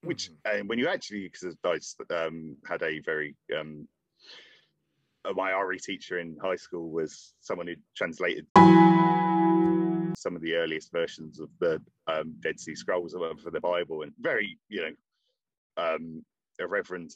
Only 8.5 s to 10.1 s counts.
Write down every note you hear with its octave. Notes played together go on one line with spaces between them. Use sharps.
E3 F#3 G#5 B5